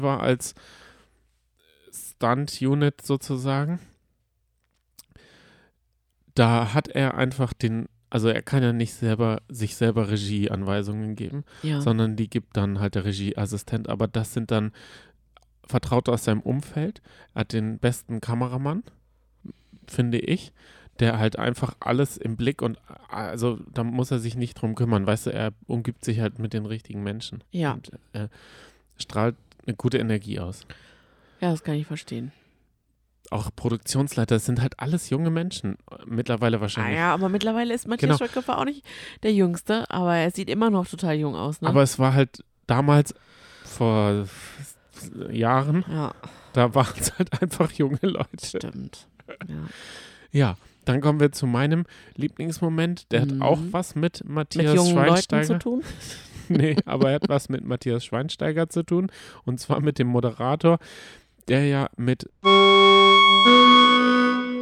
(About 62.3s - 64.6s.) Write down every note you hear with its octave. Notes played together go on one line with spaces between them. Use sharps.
G3 C#6
B3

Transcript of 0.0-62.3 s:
war, als Stunt-Unit sozusagen. Da hat er einfach den, also er kann ja nicht selber sich selber Regieanweisungen geben, Ja. sondern die gibt dann halt der Regieassistent. Aber das sind dann Vertraute aus seinem Umfeld. Er hat den besten Kameramann, finde ich, der halt einfach alles im Blick und also da muss er sich nicht drum kümmern. Weißt du, er umgibt sich halt mit den richtigen Menschen. Ja. Und äh, strahlt eine gute Energie aus. ja, das kann ich verstehen. Auch Produktionsleiter, das sind halt alles junge Menschen. Mittlerweile Ah wahrscheinlich. ja, aber mittlerweile ist Matthias Genau. Schweighöfer auch nicht der Jüngste, aber er sieht immer noch total jung aus, ne? Aber es war halt damals vor Jahren, ja, da waren es halt einfach junge Leute. stimmt. Ja. Ja, dann kommen wir zu meinem Lieblingsmoment. Der Mhm. hat auch was mit Mit Matthias Leuten Schweinsteiger. zu tun? nee, aber er hat was mit Matthias Schweinsteiger zu tun. Und zwar mit dem Moderator, der ja mit